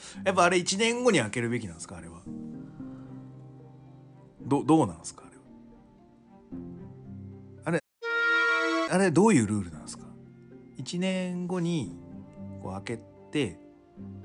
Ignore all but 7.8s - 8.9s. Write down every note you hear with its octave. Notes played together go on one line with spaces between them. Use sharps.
E4 A#4 E5 C#6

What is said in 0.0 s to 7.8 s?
やっぱあれ1年後に開けるべきなんですか？あれは。ど、どうなんですか？あれ。